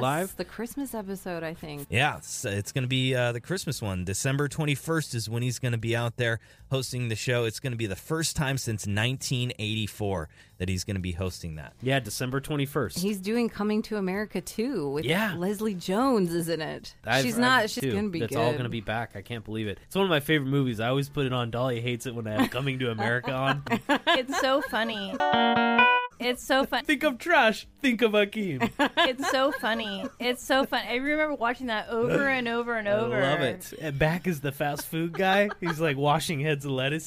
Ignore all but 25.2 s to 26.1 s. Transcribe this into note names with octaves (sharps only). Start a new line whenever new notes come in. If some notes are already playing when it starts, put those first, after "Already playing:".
Already playing: D4 F#4
A#3
A#3
B4